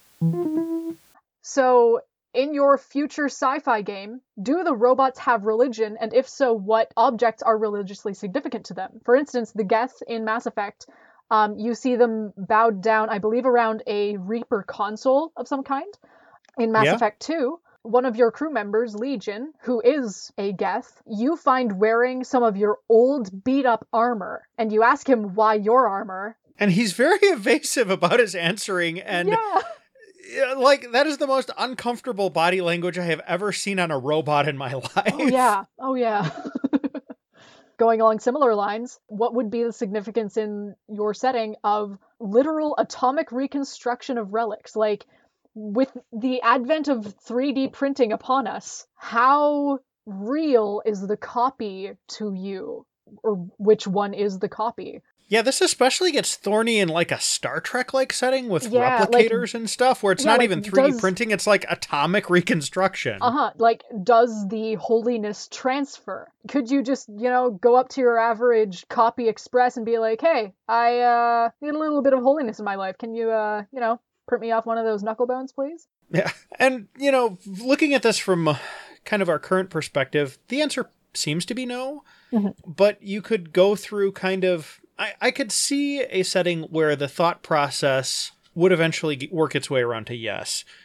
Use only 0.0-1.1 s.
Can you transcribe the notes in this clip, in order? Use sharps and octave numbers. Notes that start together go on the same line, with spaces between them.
E3
F4
D#4
E4